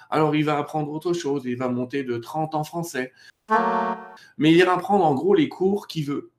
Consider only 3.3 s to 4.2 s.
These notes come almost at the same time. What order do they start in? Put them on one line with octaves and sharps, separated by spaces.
A3 A#3 F#3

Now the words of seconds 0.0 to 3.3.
Alors, il va apprendre autre chose. Il va monter de 30 en français.